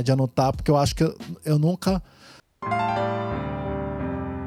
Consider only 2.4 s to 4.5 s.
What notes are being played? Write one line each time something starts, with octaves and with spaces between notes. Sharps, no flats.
A2 G3 C6
F5
A5
G5
A2 G3 D5
D2 C3 G3
D2 C3 G3
F2 C3 G3